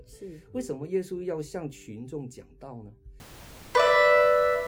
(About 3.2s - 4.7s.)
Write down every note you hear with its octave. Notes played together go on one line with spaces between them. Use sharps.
B4 D5 E5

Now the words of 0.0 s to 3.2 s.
是为什么耶稣要向群众讲道呢？